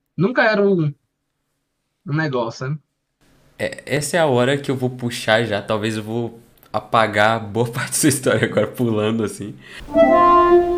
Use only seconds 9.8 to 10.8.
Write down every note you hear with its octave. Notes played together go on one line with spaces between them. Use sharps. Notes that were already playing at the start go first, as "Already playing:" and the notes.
D4
E5
C4
F4